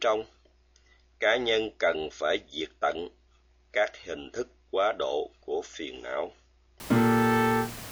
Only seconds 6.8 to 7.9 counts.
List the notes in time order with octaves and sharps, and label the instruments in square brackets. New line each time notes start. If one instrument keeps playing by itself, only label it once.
[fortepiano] A#2 [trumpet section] G4 A4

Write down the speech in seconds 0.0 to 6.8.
trong, cá nhân cần phải diệt tận các hình thức quá độ của phiền não.